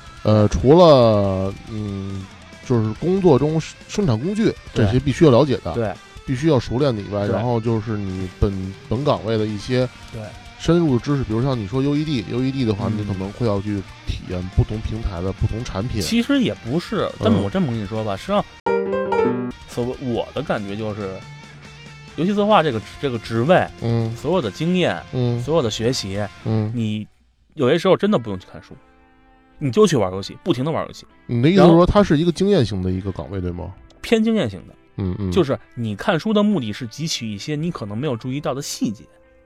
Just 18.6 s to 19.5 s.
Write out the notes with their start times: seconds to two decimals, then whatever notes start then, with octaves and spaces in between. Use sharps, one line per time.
18.66 G3 A#4
18.86 G3
18.92 C5
19.05 G3
19.12 A#4
19.18 A4
19.25 B2